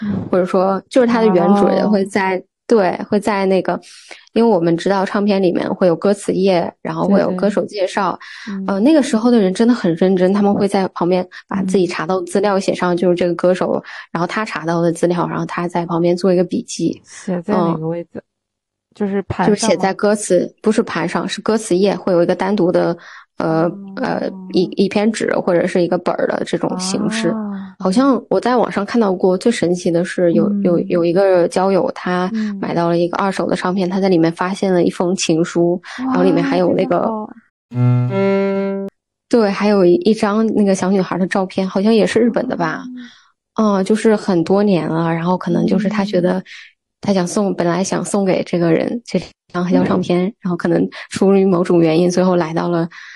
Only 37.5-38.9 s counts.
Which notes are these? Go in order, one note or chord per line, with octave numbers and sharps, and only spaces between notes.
B2
G3